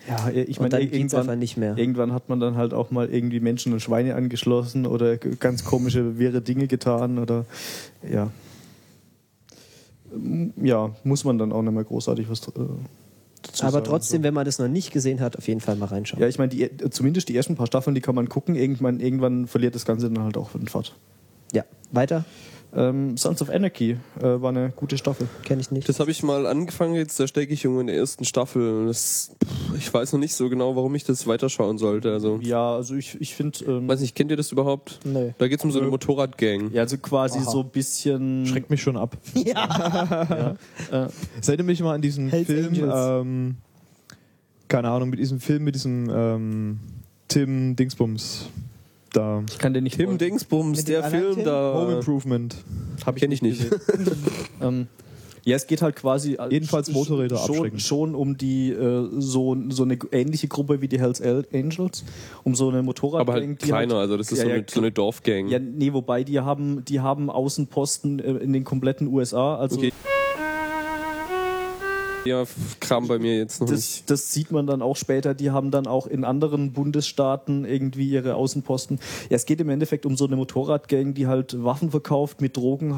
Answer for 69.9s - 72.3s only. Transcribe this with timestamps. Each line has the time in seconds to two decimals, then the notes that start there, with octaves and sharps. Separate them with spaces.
70.06 C#5
70.38 D#4
71.29 F#4
71.81 G4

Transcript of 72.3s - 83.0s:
ja, kam bei mir jetzt noch das, nicht. das sieht man dann auch später. Die haben dann auch in anderen Bundesstaaten irgendwie ihre Außenposten. Ja, es geht im Endeffekt um so eine Motorradgang, die halt Waffen verkauft, mit Drogen